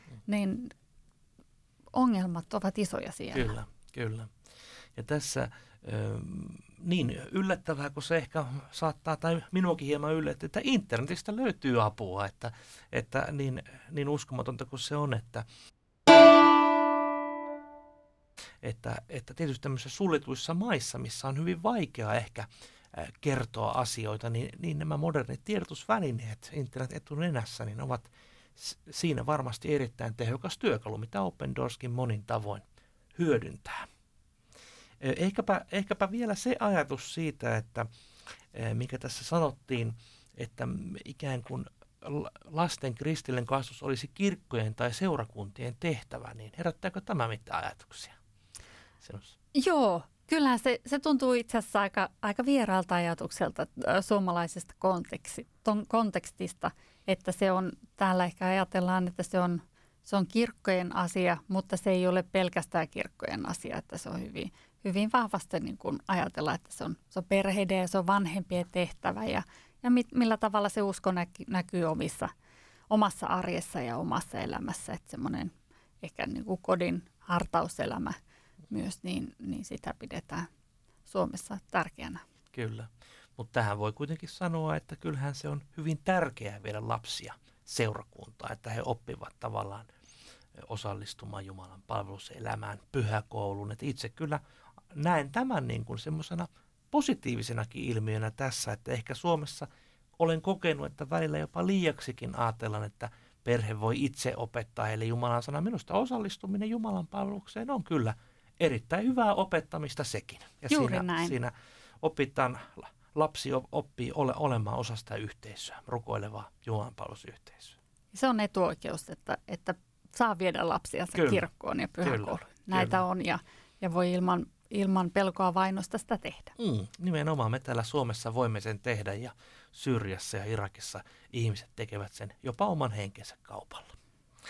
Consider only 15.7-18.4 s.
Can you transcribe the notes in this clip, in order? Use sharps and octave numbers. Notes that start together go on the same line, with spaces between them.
D4 E4